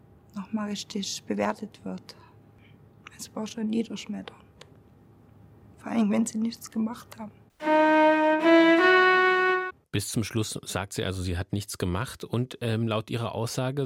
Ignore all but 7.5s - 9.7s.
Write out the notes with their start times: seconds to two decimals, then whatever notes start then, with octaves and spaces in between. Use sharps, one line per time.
7.63 D#4
8.41 E4
8.81 F#4